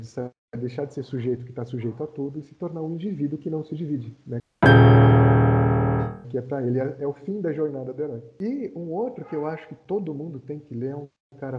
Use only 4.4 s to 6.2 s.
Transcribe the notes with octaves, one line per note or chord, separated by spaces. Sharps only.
D#1 C#3 G6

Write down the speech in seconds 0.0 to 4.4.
de deixar de ser sujeito que está sujeito a tudo e se tornar um indivíduo que não se divide, né?